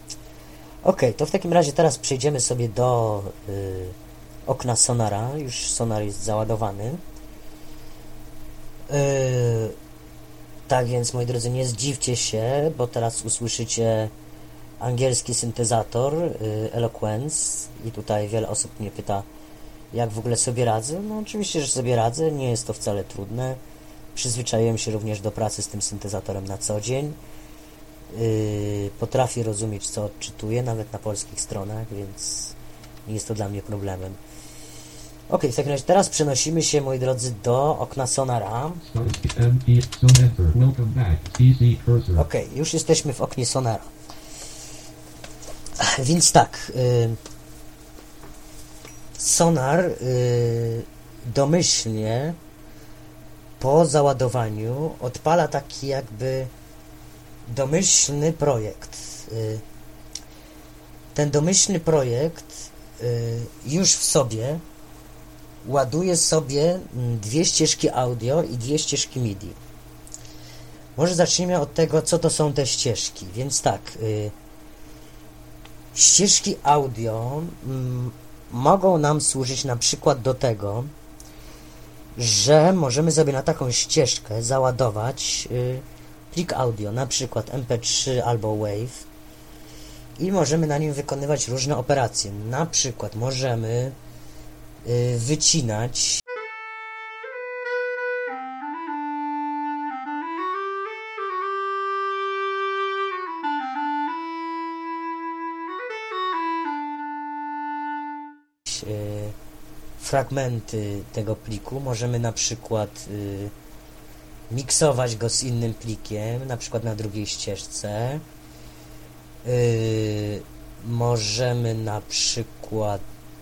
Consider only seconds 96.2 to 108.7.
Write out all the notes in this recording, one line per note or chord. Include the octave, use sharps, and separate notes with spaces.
B4
A4
C5
B4
B4
B4
C4
D4
E4
D4
C4
D4
E4
F#4
G4
A4
G4
F#4
G4
F#4
E4
D4
C4
D4
E4
F#4
B4
A4
F#4
E4
D4
D4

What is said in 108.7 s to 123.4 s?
y, fragmenty tego pliku, możemy na przykład y, miksować go z innym plikiem, na przykład na drugiej ścieżce. Możemy na przykład